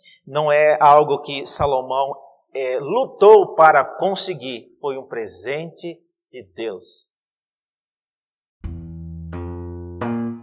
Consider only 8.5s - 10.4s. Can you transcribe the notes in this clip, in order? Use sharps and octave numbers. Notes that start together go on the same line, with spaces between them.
E2
F2
A#2